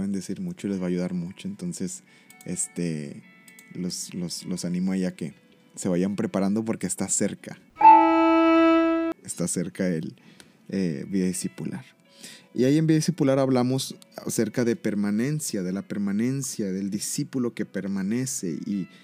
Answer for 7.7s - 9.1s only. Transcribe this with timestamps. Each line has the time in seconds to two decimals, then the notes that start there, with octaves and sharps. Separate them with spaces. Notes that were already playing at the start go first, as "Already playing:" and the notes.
7.81 E4 G#5 A5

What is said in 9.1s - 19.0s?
está cerca el eh, vida discipular. Y ahí en vida discipular hablamos acerca de permanencia, de la permanencia, del discípulo que permanece y,